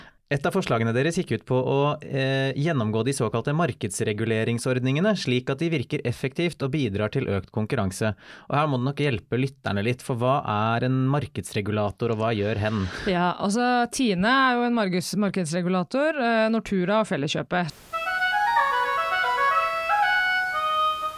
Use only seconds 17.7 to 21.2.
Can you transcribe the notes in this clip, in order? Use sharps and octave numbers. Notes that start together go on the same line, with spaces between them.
E5
F#5
F#5
G#5
A#5
C#5
B4
C#5
E5
F#5
B4
C#5
E5
G#5
F#5
D#5
D#5